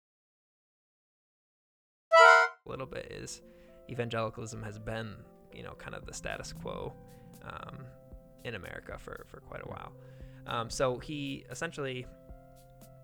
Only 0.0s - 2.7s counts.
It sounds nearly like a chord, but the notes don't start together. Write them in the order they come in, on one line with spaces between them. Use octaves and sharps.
E5 B5 A#4 F#5 C6